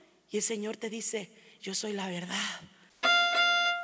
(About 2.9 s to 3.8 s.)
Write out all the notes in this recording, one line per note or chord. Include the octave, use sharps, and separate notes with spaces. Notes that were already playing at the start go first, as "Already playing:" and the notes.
F5
F5